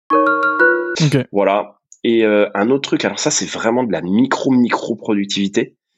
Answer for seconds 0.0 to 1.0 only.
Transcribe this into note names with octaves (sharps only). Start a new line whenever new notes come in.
D#4 A#4 C#5 C#6
F6
F6
F4 B4 F#6